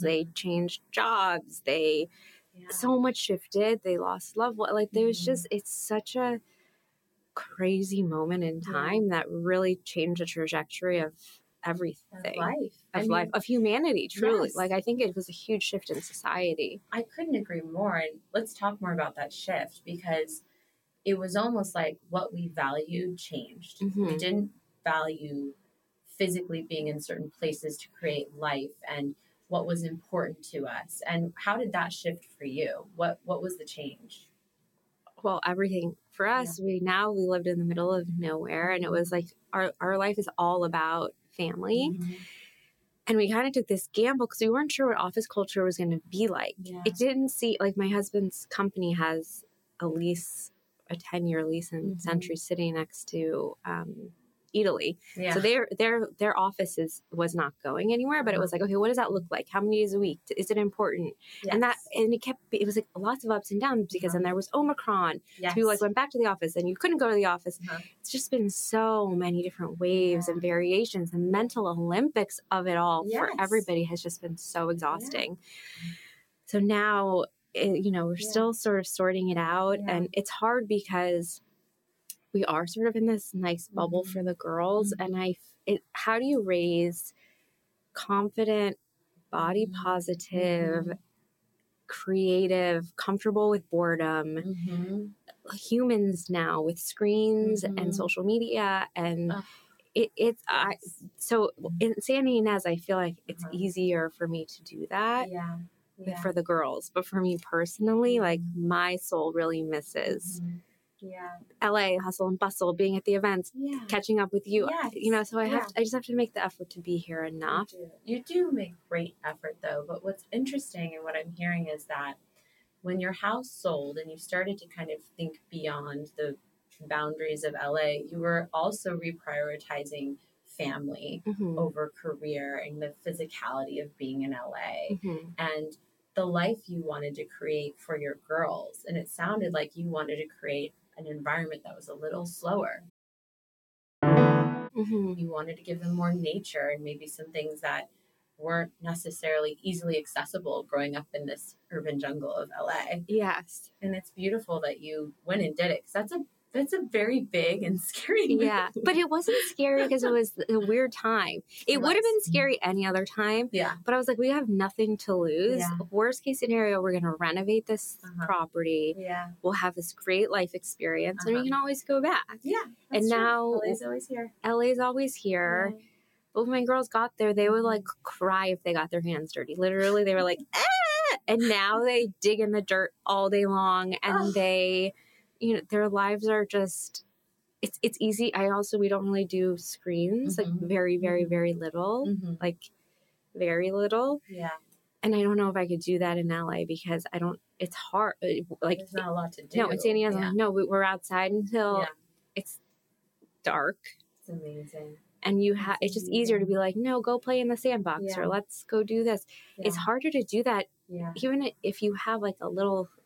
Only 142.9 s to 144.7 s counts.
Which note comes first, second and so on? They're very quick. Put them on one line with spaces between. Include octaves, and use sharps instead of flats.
D3 E3 A3 B3